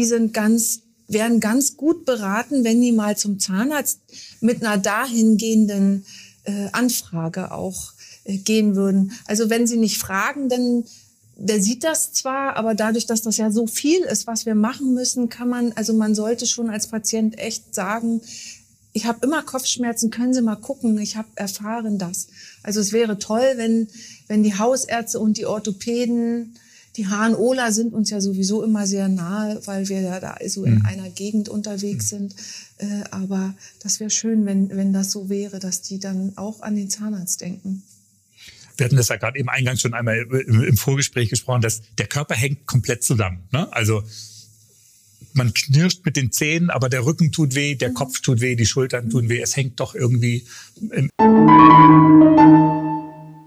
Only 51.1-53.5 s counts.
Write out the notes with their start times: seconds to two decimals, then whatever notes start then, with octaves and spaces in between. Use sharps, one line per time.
51.19 A3 A5
51.36 D#3 A5
51.48 B5
51.54 D#3 C#6
51.70 D#3 B5
51.87 D#3
52.04 D#3
52.21 D#4
52.37 D#3 A5